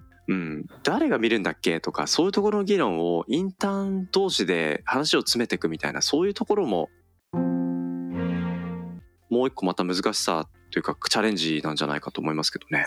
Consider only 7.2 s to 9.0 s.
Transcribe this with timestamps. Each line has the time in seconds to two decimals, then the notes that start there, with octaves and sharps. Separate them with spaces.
7.33 F3 C4
8.12 F2 A#3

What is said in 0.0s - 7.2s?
うん、誰が見るんだっけとか、そういうところの議論をインターン同士で話を詰めていくみたいな、そういうところも、